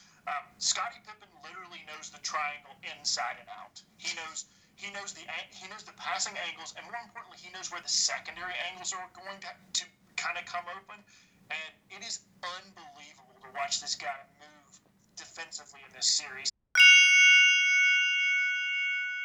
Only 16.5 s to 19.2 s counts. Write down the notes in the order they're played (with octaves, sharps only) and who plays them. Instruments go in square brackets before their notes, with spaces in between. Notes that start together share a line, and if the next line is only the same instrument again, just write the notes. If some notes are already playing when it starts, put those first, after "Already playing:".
[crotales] F#6 C#7 F7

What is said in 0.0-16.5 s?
Um, Scottie Pippen literally knows the triangle inside and out. He knows he knows the he knows the passing angles, and more importantly, he knows where the secondary angles are going to, to kind of come open. And it is unbelievable to watch this guy move defensively in this series.